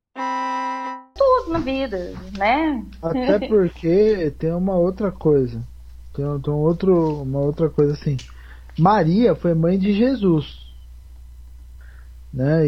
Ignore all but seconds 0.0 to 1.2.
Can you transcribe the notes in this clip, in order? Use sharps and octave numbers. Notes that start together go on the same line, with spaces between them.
C4 B5